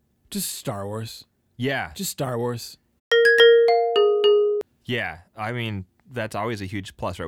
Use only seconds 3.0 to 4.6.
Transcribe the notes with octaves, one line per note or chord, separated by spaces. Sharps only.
A#4 A#6
G#6
A#4 A#6
F5
G#4
G#4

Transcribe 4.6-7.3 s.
Yeah, I mean that's always a huge plus, right?